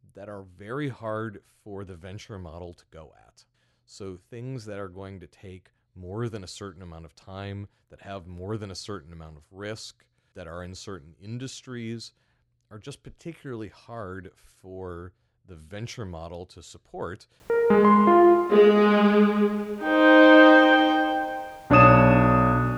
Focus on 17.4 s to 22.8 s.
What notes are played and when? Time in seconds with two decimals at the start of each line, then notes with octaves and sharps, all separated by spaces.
17.50 A#4
17.70 G#3
17.85 C6
18.07 F4
18.51 G#3
19.83 D#4 C5 G5
21.70 B1 D4 C#5 D#6 E7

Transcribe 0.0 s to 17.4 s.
that are very hard for the venture model to go at. So things that are going to take more than a certain amount of time, that have more than a certain amount of risk, that are in certain industries, are just particularly hard for the venture model to support.